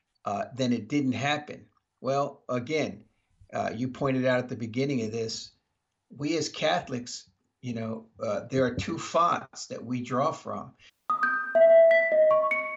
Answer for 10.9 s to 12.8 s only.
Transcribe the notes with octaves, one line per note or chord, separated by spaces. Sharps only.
D#6
G6
E5
E5
B6
D#5
C#6
C#7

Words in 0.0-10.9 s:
uh, then it didn't happen. Well, again, uh, you pointed out at the beginning of this, we as Catholics you know, uh, there are two fonts that we draw from,